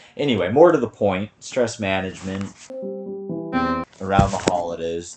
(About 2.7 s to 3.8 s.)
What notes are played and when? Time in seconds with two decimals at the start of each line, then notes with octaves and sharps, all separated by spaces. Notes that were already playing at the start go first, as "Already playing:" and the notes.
Already playing: C4
2.82 G3
3.06 G3
3.29 E3
3.53 E2 C4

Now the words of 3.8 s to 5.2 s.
around the holidays.